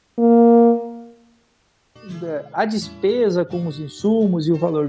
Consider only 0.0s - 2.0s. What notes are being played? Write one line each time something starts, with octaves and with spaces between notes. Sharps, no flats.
A#3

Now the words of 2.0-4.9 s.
da, a despesa com os insumos e o valor